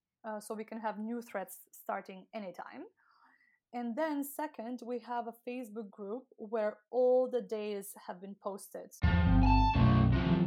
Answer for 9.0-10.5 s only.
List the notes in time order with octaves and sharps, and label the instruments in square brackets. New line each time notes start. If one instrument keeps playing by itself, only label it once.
[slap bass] E2 G2 [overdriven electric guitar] F3
[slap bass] G1 G2 C4
[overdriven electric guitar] G#5 A5
[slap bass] B1 F#2 [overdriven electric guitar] A3 C#4
[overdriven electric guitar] C3 F3
[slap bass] E3 F#3